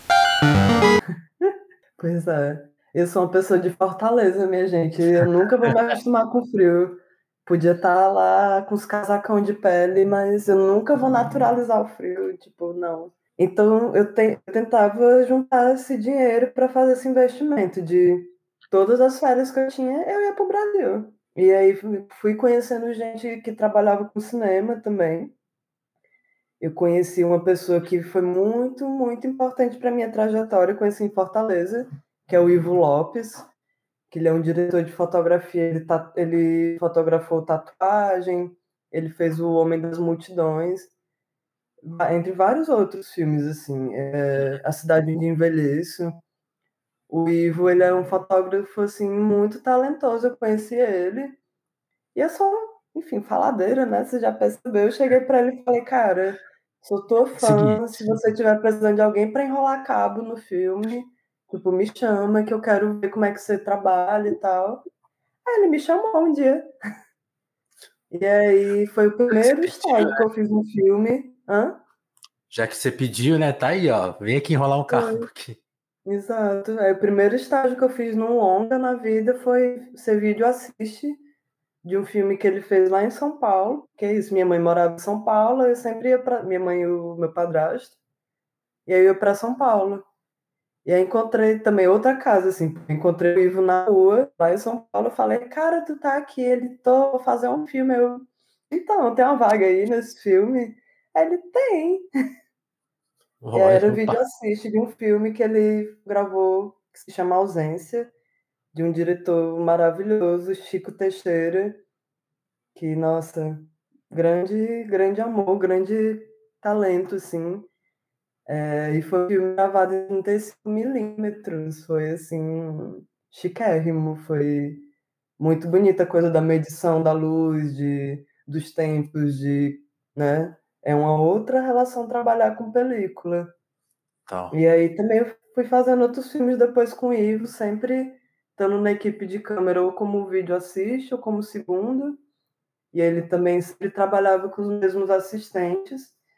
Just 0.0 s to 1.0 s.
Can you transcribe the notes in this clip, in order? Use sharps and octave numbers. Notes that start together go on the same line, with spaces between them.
F5 G5
F#6
D3
G2
A#3
G#4 B5